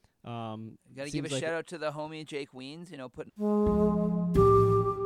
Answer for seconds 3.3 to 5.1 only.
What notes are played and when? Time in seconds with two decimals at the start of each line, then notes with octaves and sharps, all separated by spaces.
3.38 G#3
3.66 F3
4.35 A1 G4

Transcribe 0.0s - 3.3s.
Um, Gotta give a like shout out to the homie Jake Weens, you know, putting